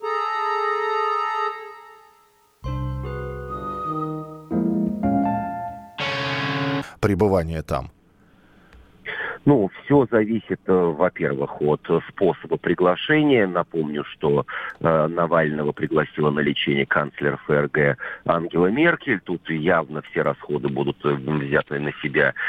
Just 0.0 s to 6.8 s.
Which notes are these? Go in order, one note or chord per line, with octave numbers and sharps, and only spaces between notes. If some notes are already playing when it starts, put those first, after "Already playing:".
G#4 A4 A#5
C2 D4 C5 C6
F#4 G#4 B4
G1 G2 D#6
D#3
F3 G#3 A#3 E4
A#2 G#3 C#4 F5
F5 A5
D3 C#4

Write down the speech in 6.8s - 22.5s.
пребывания там. Ну, все зависит, э, во-первых, от способа приглашения. Напомню, что э, Навального пригласила на лечение канцлер ФРГ Ангела Меркель. Тут явно все расходы будут э, взяты на себя